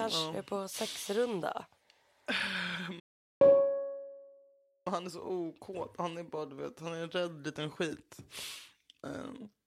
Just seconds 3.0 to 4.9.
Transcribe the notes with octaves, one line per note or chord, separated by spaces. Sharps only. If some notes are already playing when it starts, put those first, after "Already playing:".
C#5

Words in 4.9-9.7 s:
han är så okåt. Han är bara, du vet, han är en rädd liten skit. Ehm,